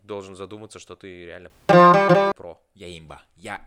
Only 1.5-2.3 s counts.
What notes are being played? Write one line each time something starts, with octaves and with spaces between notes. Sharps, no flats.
G3
F3
G3
F3
G3